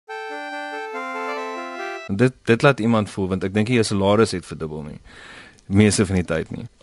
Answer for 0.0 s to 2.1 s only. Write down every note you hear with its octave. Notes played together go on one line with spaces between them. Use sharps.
A4 G5
D4
D4
A4
C4 F5
A4
D5
C4 E5
F4
G4